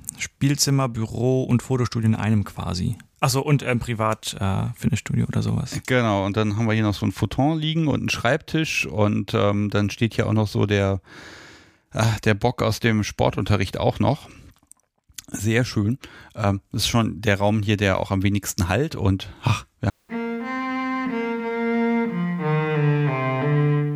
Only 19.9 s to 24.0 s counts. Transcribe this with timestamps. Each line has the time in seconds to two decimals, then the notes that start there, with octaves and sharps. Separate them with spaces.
20.10 A#3
20.44 C4
21.10 A#3
21.43 A#3
22.09 F3
22.42 D#3
22.75 D3
23.08 C3
23.41 D3